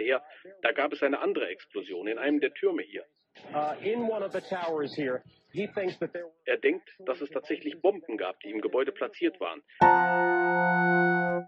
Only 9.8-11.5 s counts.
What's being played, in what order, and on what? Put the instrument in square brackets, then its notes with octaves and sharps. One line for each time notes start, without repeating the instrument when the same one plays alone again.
[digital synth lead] F3 [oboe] F#5 [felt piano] A5 A#5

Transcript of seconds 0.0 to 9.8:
er, da gab es eine andere Explosion in einem der Türme hier. Uh, er denkt, dass es tatsächlich Bomben gab, die im Gebäude platziert waren.